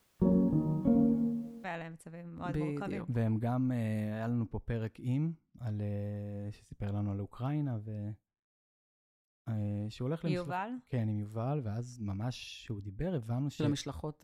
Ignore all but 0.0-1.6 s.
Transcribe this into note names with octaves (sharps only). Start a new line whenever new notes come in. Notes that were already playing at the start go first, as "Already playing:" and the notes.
F#3 A#3 C#4
D#3
A#3 C#4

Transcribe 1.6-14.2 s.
האלה הם מצבים מאוד בדיוק. מורכבים. והם גם, אה, היה לנו פה פרק עם, על, אה, שסיפר לנו על אוקראינה, ו... אה, שהוא הולך למשלחות. יובל? כן, עם יובל, ואז ממש כשהוא דיבר, הבנו ש... של המשלחות...